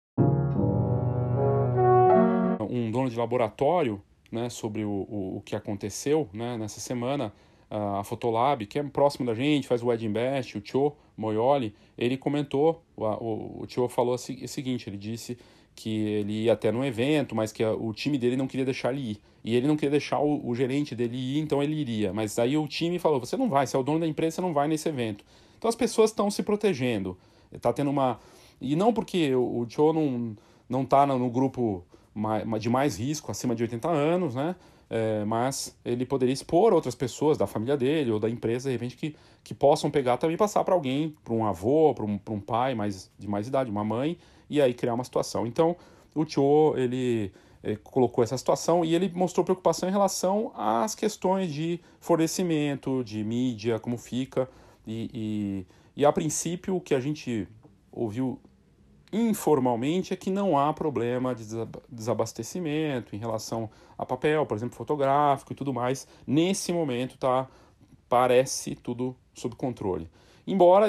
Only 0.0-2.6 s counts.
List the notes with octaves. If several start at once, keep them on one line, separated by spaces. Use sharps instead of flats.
D#2 C#3 F3
D#1 G2 B2
C#3
F#4
F#3 A#3 E5